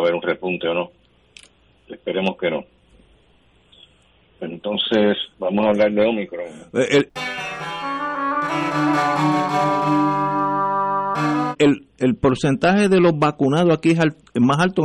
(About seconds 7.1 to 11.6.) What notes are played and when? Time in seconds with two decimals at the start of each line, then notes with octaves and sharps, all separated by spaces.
7.16 G3 B3
7.37 F#3 A#3
7.51 F#3
7.59 E3 G3
7.83 C#4
7.99 D4
8.15 C#4
8.32 D4
8.42 E3
8.48 D3 F#3 E4
8.61 E3
8.71 D3 F#3 D4
8.87 E4
8.93 C#3 E3 D4
9.16 D3 F#3
9.32 C#3
9.49 C#3 G3
9.59 D3
9.66 C#3
9.82 D3
11.15 D3 F#3 A#3
11.33 B3